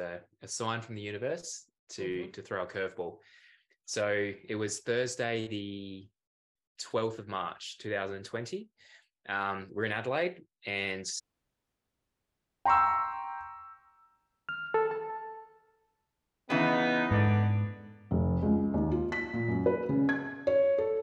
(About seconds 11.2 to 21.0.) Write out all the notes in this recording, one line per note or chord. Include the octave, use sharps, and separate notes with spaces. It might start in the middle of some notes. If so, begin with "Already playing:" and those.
G5 A#5 C6 C#6 E6
F6
A4
A5
C#3 E3 B3 D#4
G#2 D3 B3 D5
F1
C#2
D#2
F4
B6
A#2
F#2
B4
C#3
G#6
C#5
A4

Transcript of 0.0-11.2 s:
a, a sign from the universe to mm-hmm. to throw a curveball. So it was Thursday, the 12th of March, 2020. Um, we're in Adelaide and